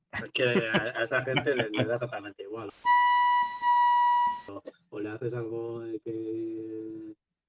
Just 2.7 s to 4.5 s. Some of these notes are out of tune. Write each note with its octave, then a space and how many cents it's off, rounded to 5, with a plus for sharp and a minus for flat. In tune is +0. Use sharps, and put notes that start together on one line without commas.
B5 -15
B5 -30